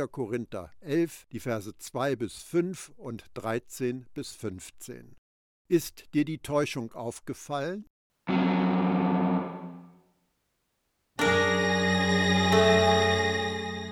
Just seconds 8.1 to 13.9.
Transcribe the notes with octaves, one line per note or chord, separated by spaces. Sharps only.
F2 F#3
F#2 D4 G#4 A#4 A#6
A3